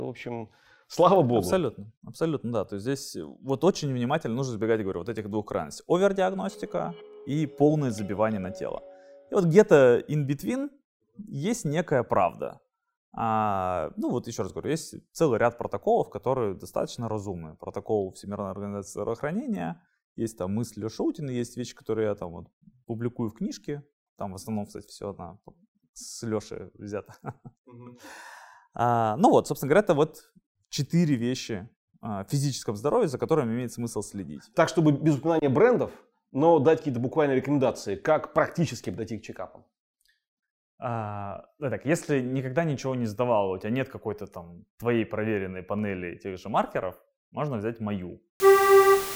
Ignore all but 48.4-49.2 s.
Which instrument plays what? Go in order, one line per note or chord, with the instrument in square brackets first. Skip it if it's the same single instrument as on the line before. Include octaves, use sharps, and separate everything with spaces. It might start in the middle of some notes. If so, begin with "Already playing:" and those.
[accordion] G4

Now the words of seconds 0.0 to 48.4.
В общем, слава богу. Абсолютно, абсолютно, да. То есть здесь вот очень внимательно нужно избегать, говорю, вот этих двух крайностей. Овердиагностика и полное забивание на тело. И вот где-то in between есть некая правда. А, ну вот еще раз говорю, есть целый ряд протоколов, которые достаточно разумные. Протокол Всемирной организации здравоохранения, есть там мысли Леши Утина, есть вещи, которые я там вот публикую в книжке. Там в основном, кстати, все одна с Лешей взято. А, ну вот, собственно говоря, это вот четыре вещи а, в физическом здоровье, за которыми имеет смысл следить. Так, чтобы без упоминания брендов, но дать какие-то буквальные рекомендации, как практически подойти к чекапам. А, так, если никогда ничего не сдавал, у тебя нет какой-то там твоей проверенной панели тех же маркеров, можно взять мою.